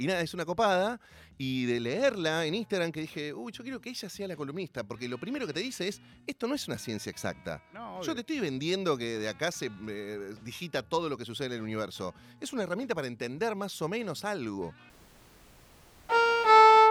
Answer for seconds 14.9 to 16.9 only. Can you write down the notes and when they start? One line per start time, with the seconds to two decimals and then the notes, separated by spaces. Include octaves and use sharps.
16.11 A#4
16.46 A4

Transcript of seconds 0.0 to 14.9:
y nada, es una copada. Y de leerla en Instagram que dije, uy, yo quiero que ella sea la columnista, porque lo primero que te dice es, esto no es una ciencia exacta. No, Yo te estoy vendiendo que de acá se eh, digita todo lo que sucede en el universo. Es una herramienta para entender más o menos algo.